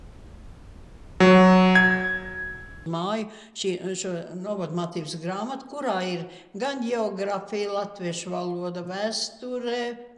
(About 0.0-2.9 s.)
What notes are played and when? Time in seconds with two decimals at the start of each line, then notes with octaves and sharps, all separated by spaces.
1.20 F#3
1.75 G#6